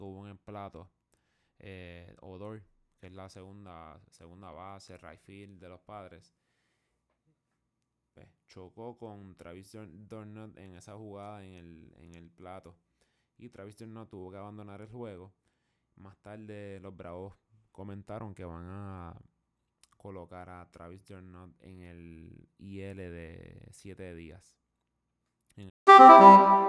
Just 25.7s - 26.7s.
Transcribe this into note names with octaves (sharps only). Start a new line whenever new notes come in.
G4
C4
E4
G3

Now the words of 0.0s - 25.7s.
que hubo en el plato. Eh, Odor, que es la segunda, segunda base, right de los Padres pues, chocó con Travis Dornot en esa jugada en el, plato. Y Travis Dornot tuvo que abandonar el juego. Más tarde los Bravos comentaron que van a colocar a Travis Dornot en el IL de 7 días. En